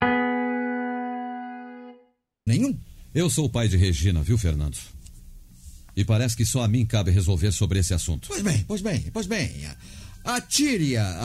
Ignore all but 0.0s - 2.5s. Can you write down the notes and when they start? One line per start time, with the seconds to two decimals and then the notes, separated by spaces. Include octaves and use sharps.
0.02 B3 G#4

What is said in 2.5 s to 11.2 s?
nenhum. Eu sou o pai de Regina, viu, Fernando? E parece que só a mim cabe resolver sobre esse assunto. Pois bem, pois bem, pois bem. Atire-a